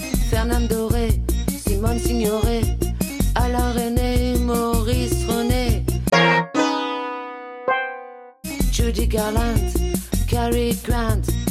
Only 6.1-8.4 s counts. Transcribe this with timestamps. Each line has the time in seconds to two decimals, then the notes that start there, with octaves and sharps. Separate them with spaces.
6.12 E2 A#4 C#5 F5
6.54 B3 C#4 D#4 B4
7.68 C5 G5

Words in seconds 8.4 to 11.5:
Judy Garland, Cary Grant,